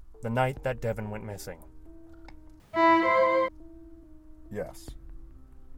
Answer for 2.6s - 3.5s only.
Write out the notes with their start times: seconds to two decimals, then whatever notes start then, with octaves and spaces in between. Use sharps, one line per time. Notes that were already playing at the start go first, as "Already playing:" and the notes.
2.75 E4
3.05 C5